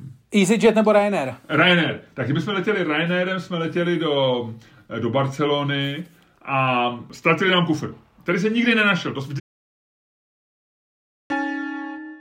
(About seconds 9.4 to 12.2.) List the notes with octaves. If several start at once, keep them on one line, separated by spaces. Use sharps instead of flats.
C#4 D#4 G#5 A6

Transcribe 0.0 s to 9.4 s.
EasyJet nebo Ryanair? Ryanair. Tak jsme letěli Ryanairem, jsme letěli do, do Barcelony a ztratili nám kufr který se nikdy nenašel. To,